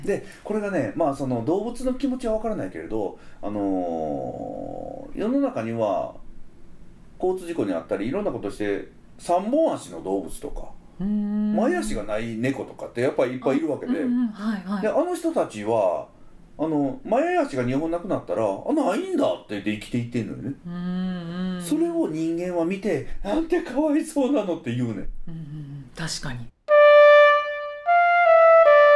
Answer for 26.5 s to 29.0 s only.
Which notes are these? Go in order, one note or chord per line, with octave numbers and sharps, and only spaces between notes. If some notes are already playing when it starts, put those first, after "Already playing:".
D5
F5
E5
D5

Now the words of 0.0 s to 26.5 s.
でこれがねまあその動物の気持ちは分からないけれどあのー世の中には 交通事故にあったりいろんなことして3本足の動物とか前足がない猫とかってやっぱりいっぱいいるわけで,、うんうんはいはい。であの人たちは あの前足が2本なくなったらあないんだって言って生きていってんのよね、うんうん。それを人間は見てなんてかわいそうなのって言うねん、うんうん確かに。